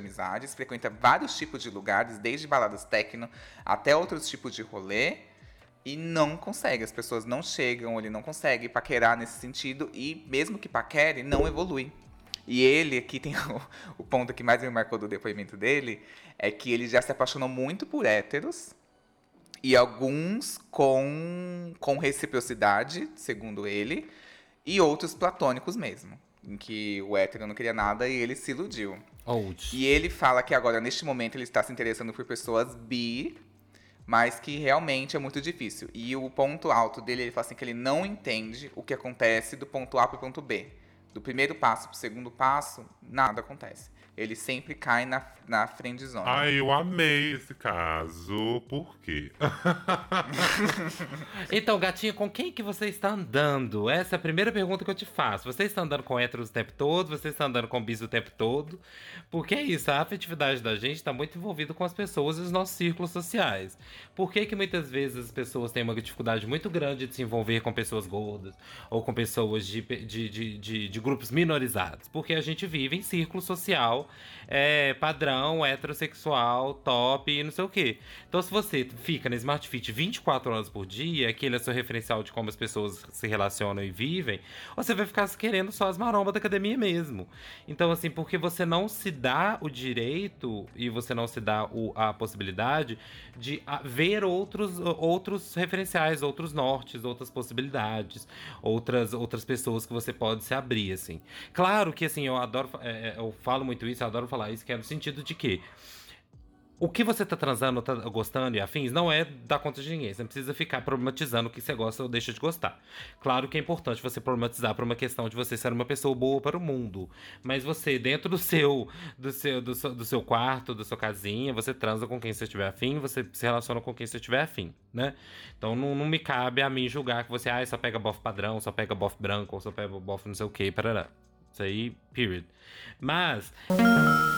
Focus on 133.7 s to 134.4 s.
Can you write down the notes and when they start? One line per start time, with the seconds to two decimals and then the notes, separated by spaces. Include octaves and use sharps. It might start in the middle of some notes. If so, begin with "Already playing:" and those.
Already playing: F#3
133.79 A#3
133.85 F6
133.96 D#3
134.07 E6